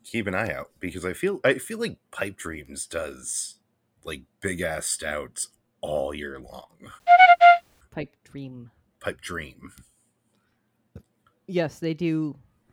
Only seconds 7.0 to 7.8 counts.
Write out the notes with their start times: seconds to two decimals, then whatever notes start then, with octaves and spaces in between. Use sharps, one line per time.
7.08 F5
7.18 F#5
7.27 F5
7.41 F5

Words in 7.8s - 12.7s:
Pipe dream. Pipe Dream. Yes, they do.